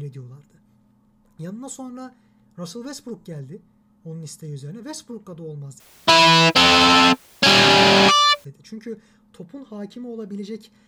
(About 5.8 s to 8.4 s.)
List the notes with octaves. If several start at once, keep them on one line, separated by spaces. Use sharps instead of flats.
E4 B4
C4 A4
G3 C#4
D5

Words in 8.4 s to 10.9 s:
dedi. Çünkü topun hakimi olabilecek,